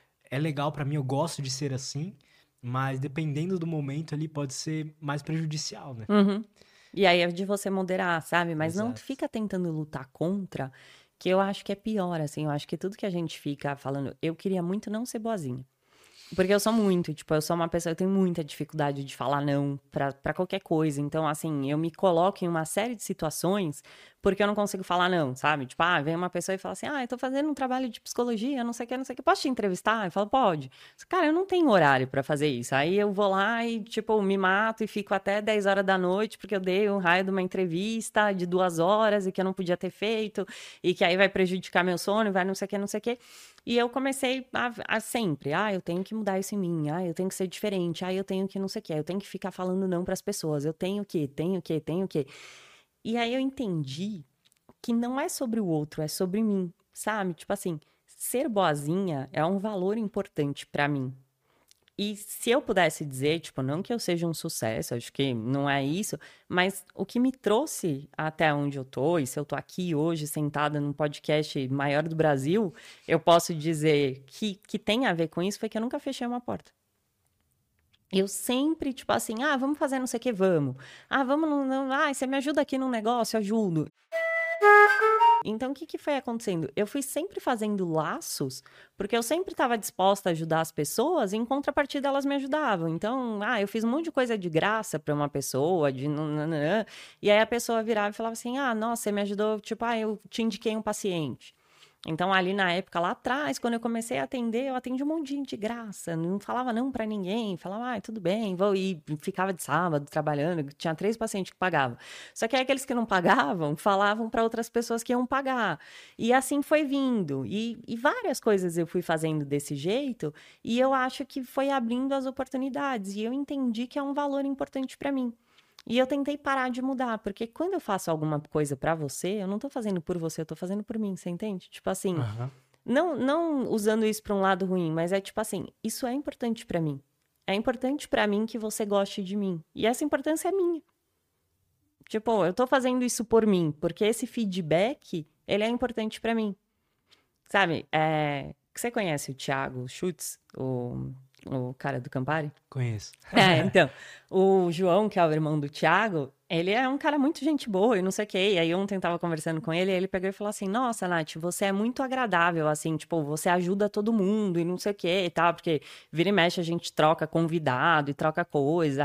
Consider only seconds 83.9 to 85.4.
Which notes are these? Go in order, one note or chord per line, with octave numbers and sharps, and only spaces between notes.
E5
G#4
G6
A4
A#5